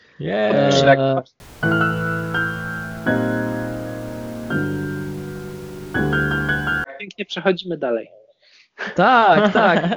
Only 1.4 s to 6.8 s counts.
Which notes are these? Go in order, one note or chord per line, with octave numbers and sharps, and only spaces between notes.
A2 E3 A3 F#6
F6
E6 F#6
F6 G6
A#2 G3 C4 D#4 F#6 G#6
G2 D3 F#3 F6 G6
D2 D3 G3 F#6 G#6
F6 G6
F6 G6
F#6 G#6
F6 G6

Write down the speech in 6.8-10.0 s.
Pięknie przechodzimy dalej. Tak, tak.